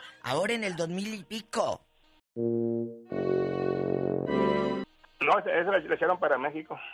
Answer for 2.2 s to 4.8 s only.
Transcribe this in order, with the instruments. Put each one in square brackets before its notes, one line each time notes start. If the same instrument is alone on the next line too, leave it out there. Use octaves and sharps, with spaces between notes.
[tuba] A#2
[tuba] F#1 [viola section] F#4
[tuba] D2 [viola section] G3 C4 B5